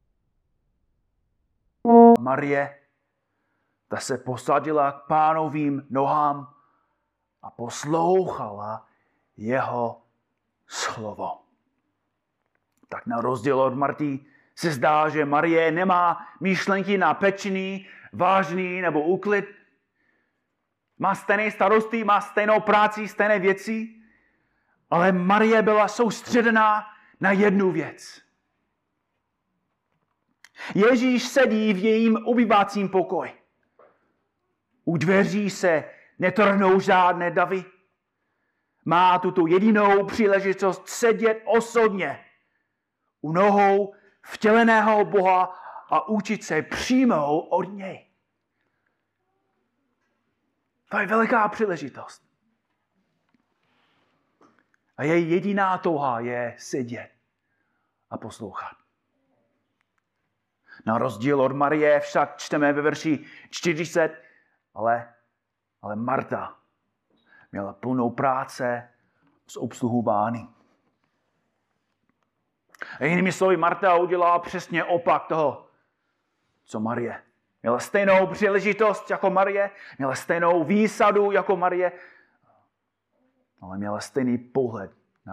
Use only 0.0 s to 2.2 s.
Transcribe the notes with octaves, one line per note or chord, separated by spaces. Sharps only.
A#3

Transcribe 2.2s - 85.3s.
Marie. Ta se posadila k pánovým nohám a poslouchala jeho slovo. Tak na rozdíl od Marty se zdá, že Marie nemá myšlenky na pečný, vážný nebo úklid. Má stejné starosti, má stejnou práci, stejné věci, ale Marie byla soustředená na jednu věc. Ježíš sedí v jejím obyvacím pokoji. U dveří se netrhnou žádné davy. Má tuto jedinou příležitost sedět osobně u nohou vtěleného Boha a učit se přímo od něj. To je veliká příležitost. A její jediná touha je sedět a poslouchat. Na rozdíl od Marie však čteme ve verši 40, ale, ale Marta měla plnou práce s obsluhováním. A jinými slovy, Marta udělala přesně opak toho, co Marie. Měla stejnou příležitost jako Marie, měla stejnou výsadu jako Marie, ale měla stejný pohled,